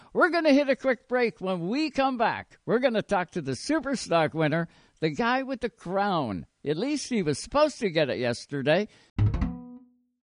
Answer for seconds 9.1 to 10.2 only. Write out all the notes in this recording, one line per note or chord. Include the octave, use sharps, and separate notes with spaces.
G#2
D#3
F3
B3